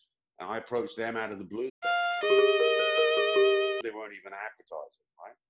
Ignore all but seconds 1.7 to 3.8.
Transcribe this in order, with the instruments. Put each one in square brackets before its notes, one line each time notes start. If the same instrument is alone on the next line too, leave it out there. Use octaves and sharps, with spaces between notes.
[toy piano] C5 [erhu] F5
[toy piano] G#4 [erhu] D#5
[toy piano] G4
G#4
A#4
C5
A#4
G#4
G4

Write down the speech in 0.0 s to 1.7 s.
And I approached them out of the blue.